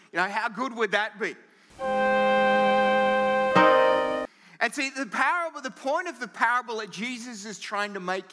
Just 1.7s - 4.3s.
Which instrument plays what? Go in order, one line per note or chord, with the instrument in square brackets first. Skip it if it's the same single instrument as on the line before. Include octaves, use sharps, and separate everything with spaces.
[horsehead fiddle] G#3 G5 [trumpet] C5
[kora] C4 D#4 A#4 [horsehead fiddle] D5 D#5